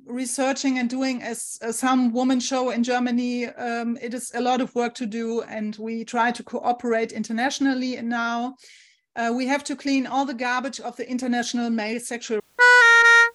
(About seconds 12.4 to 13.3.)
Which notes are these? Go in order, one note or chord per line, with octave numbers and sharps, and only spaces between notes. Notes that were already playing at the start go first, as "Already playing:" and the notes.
B4
A#4
A#4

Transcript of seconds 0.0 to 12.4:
researching and doing as, as some woman show in Germany. Um, it is a lot of work to do, and we try to cooperate internationally now. Uh, we have to clean all the garbage of the international male sexual